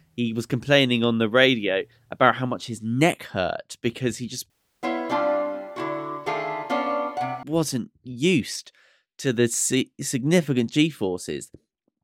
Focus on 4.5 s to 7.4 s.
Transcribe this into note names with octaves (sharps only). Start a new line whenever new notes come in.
B3 E4 F4 C#5
G3 C4 D4 F4
D3 E4 F#4
D3 D#3 A3 F4 G#4 A4
B3 C#4 D4 F4
C3 F#5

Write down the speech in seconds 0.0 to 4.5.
he was complaining on the radio about how much his neck hurt because he just